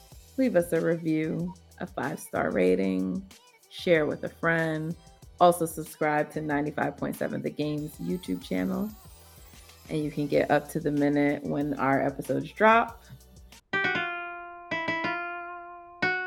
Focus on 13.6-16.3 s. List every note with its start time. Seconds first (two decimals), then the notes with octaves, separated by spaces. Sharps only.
13.73 G4
13.84 F#4
13.95 F4
14.71 E4
14.88 E4
15.04 F4
16.02 F#4